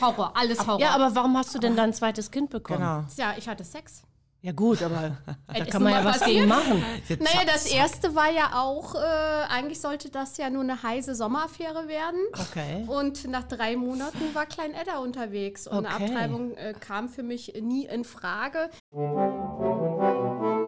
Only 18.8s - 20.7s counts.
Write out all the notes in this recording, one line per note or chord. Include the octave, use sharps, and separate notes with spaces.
D3
G3 C4
D2
C3 F#3 A3
E3
G3 C4 F#4 B4
B2
A3 E4 A4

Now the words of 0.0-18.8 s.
Horror, alles Horror. Ja, aber warum hast du denn dann ein zweites Kind bekommen? Genau. ja, ich hatte Sex. Ja gut, aber da kann man ja was passiert. gegen machen. Naja, das erste war ja auch, äh, eigentlich sollte das ja nur eine heiße Sommeraffäre werden. Okay. Und nach drei Monaten war Klein Edda unterwegs und eine Okay. Abtreibung äh, kam für mich nie in Frage.